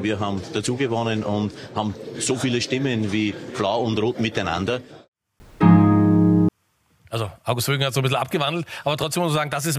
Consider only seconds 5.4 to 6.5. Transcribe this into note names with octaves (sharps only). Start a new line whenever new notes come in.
G#2 F3 G#3 A#3 D#4 G#4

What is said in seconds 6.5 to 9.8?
Also August Rügen hat so ein bisschen abgewandelt, aber trotzdem muss man sagen, das ist